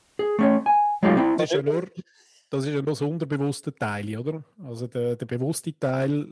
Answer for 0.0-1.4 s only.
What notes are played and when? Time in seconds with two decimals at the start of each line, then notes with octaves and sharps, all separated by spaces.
0.19 G#4
0.39 A3 C#4 C#5
0.66 G#5
1.03 F#3 G#3 A3 D#4 F4 G4
1.17 C4 E4